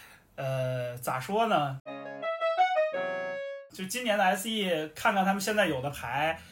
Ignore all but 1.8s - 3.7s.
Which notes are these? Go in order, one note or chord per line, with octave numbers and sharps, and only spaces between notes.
C#3 G#3 C#4 D#5
C#5
E5
E5
F#5
D#5
E2 C3 F#3 C#5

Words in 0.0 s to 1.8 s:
呃，咋说呢？